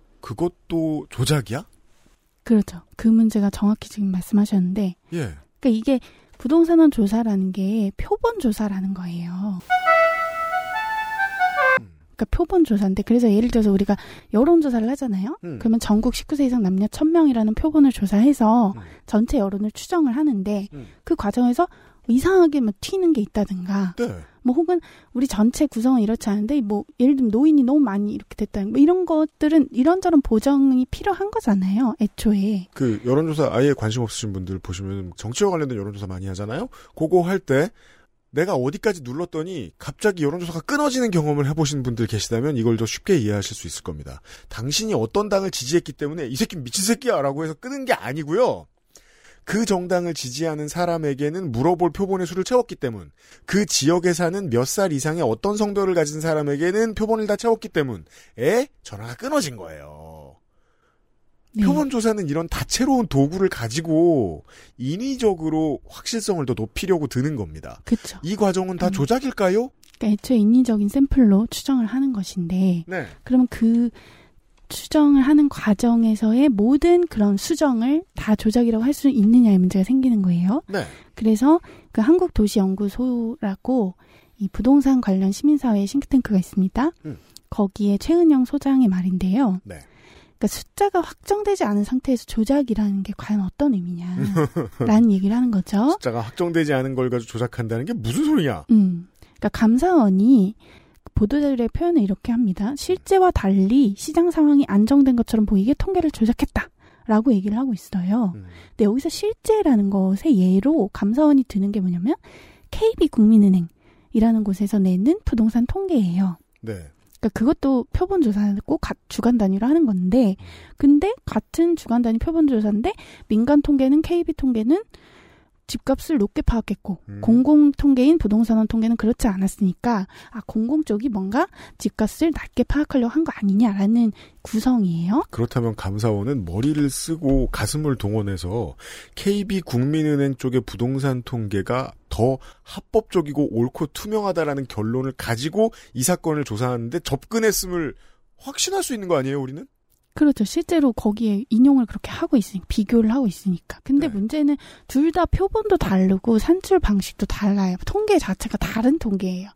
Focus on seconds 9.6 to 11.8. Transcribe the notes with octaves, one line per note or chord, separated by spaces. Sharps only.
F#5
E5
F#5
A5
A5
G5
F#5
D5
C5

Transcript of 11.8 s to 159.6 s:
음. 그러니까 표본 조사인데 그래서 예를 들어서 우리가 여론 조사를 하잖아요. 음. 그러면 전국 19세 이상 남녀 1000명이라는 표본을 조사해서 음. 전체 여론을 추정을 하는데 음. 그 과정에서 이상하게 뭐 튀는 게 있다든가 네. 뭐 혹은 우리 전체 구성은 이렇지 않은데 뭐 예를 들면 노인이 너무 많이 이렇게 됐다 뭐 이런 것들은 이런저런 보정이 필요한 거잖아요 애초에 그 여론조사 아예 관심 없으신 분들 보시면 정치와 관련된 여론조사 많이 하잖아요. 그거 할 때 내가 어디까지 눌렀더니 갑자기 여론조사가 끊어지는 경험을 해보신 분들 계시다면 이걸 더 쉽게 이해하실 수 있을 겁니다. 당신이 어떤 당을 지지했기 때문에 이 새끼 미친 새끼야 라고 해서 끄는 게 아니고요. 그 정당을 지지하는 사람에게는 물어볼 표본의 수를 채웠기 때문, 그 지역에 사는 몇 살 이상의 어떤 성별을 가진 사람에게는 표본을 다 채웠기 때문에 전화가 끊어진 거예요. 네. 표본 조사는 이런 다채로운 도구를 가지고 인위적으로 확실성을 더 높이려고 드는 겁니다. 그렇죠. 이 과정은 다 음. 조작일까요? 그러니까 애초에 인위적인 샘플로 추정을 하는 것인데 네. 그러면 그 추정을 하는 과정에서의 모든 그런 수정을 다 조작이라고 할 수 있느냐의 문제가 생기는 거예요. 네. 그래서 그 한국도시연구소라고 이 부동산 관련 시민사회 싱크탱크가 있습니다. 음. 거기에 최은영 소장의 말인데요. 네. 그러니까 숫자가 확정되지 않은 상태에서 조작이라는 게 과연 어떤 의미냐라는 얘기를 하는 거죠. 숫자가 확정되지 않은 걸 가지고 조작한다는 게 무슨 소리냐? 음. 그러니까 감사원이 보도자료의 표현을 이렇게 합니다. 실제와 달리 시장 상황이 안정된 것처럼 보이게 통계를 조작했다. 라고 얘기를 하고 있어요. 음. 근데 여기서 실제라는 것의 예로 감사원이 드는 게 뭐냐면 KB국민은행이라는 곳에서 내는 부동산 통계예요. 네. 그러니까 그것도 표본 가- 주간 단위로 하는 건데, 근데 같은 주간 단위 표본 조사인데 민간 통계는 KB 통계는 집값을 높게 파악했고 음. 공공 통계인 부동산원 통계는 그렇지 않았으니까 아 공공 쪽이 뭔가 집값을 낮게 파악하려고 한거 아니냐라는 구성이에요. 그렇다면 감사원은 머리를 쓰고 가슴을 동원해서 KB 국민은행 쪽의 부동산 통계가 더 합법적이고 옳고 투명하다라는 결론을 가지고 이 사건을 조사하는데 접근했음을 확신할 수 있는 거 아니에요, 우리는? 그렇죠. 실제로 거기에 인용을 그렇게 하고 있으니까 비교를 하고 있으니까. 근데 네. 문제는 둘 다 표본도 다르고 산출 방식도 달라요. 통계 자체가 다른 통계예요.